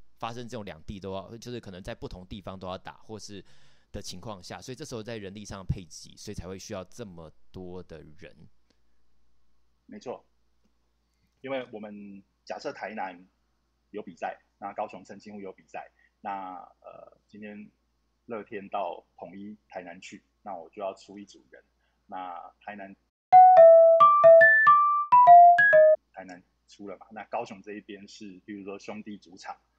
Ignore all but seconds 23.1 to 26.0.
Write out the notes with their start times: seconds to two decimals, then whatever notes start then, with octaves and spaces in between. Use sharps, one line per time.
23.33 F#5
23.57 E5
24.00 D6
24.24 E5
24.41 A6
24.67 D6
25.12 B5
25.27 F5
25.58 G#6
25.73 D#5